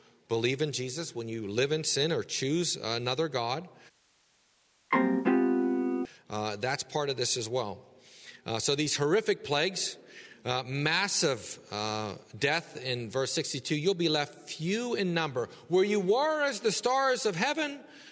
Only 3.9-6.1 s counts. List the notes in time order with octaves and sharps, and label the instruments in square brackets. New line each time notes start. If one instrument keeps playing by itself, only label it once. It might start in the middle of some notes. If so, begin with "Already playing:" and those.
[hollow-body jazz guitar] F#2 G3 A#3 C4 A#4 C6
G#3 B3 C4 F4 G4